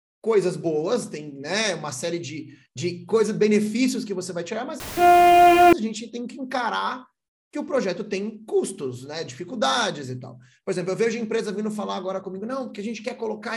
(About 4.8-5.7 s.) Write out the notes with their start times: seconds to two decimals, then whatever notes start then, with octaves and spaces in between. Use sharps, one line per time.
4.99 F4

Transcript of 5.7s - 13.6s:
a gente tem que encarar que o projeto tem custos, né, dificuldades e tal. Por exemplo, eu vejo empresa vindo falar agora comigo, não, porque a gente quer colocar